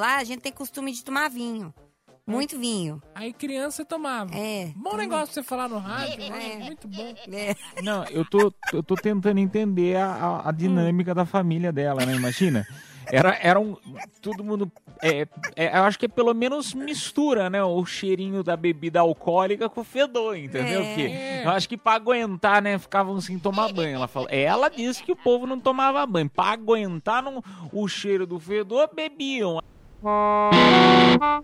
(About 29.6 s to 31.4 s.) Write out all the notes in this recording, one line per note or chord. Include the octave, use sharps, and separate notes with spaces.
G#3
F3 B3
F#4
D4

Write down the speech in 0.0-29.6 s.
Lá a gente tem costume de tomar vinho. Muito vinho. Aí criança tomava. É. Bom negócio pra você falar no rádio, É. né? muito bom. É. Não, eu tô, eu tô tentando entender a, a- a dinâmica da família dela, né? Imagina. Era, era um. Todo mundo. É, é, eu acho que é pelo menos mistura, né? O cheirinho da bebida alcoólica com o fedor, entendeu? É. Porque eu acho que pra aguentar, né? Ficavam sem tomar banho. Ela falou. Ela disse que o povo não tomava banho. Pra aguentar não, o cheiro do fedor, bebiam.